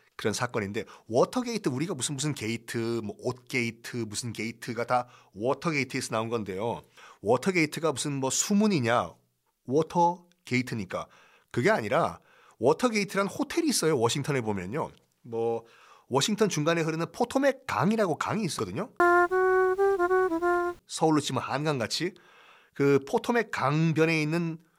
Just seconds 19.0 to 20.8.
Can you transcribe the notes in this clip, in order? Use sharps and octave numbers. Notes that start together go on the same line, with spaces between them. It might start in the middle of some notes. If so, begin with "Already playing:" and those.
Already playing: F4
F#4
G4
F4
F#4
E4
F4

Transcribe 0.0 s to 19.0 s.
그런 사건인데 워터게이트 우리가 무슨 무슨 게이트 뭐 옷게이트 무슨 게이트가 다 워터게이트에서 나온 건데요. 워터게이트가 무슨 뭐 수문이냐 워터게이트니까 그게 아니라 워터게이트란 호텔이 있어요. 워싱턴에 보면요. 뭐 워싱턴 중간에 흐르는 포토맥 강이라고 강이 있거든요.